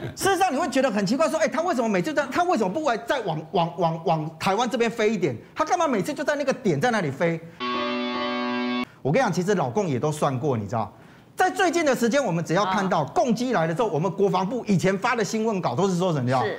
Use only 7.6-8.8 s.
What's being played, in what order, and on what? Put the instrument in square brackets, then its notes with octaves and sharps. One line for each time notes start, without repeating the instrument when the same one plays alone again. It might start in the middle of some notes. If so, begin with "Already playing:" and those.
Already playing: [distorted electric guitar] B2
[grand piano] D4
D4